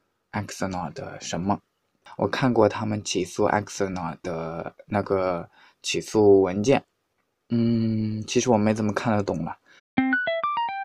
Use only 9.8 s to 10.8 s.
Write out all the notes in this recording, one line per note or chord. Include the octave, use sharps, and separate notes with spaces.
C4
F#6
E5
D6
A#5
G5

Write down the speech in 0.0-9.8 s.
X n o 的什么。我看过他们起诉 X 呢的那个 起诉文件，嗯，其实我没怎么看得懂了，